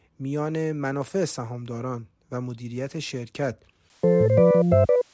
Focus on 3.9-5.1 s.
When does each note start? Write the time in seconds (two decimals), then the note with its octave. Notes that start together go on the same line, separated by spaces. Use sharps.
4.03 F3 A4 C5
4.20 A2
4.30 C5
4.37 F3 B4 D5
4.55 F3
4.72 G2 C5 E5
4.89 B4 D5